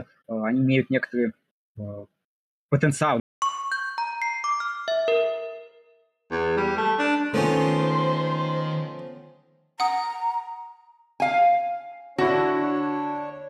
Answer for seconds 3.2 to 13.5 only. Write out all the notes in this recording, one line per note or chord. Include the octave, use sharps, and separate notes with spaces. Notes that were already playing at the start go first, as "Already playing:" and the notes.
C#6
G6
A#5
C7
D6
F6
E5
A#4
E2
G3
A3
D4
D#3 F3 A3 B3 C#4 C5 C6
F#5 A#5 D#6
F5 G#5
D3 D4 E4 F#4 C#5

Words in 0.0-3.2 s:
э, они имеют некоторые э, потенциал,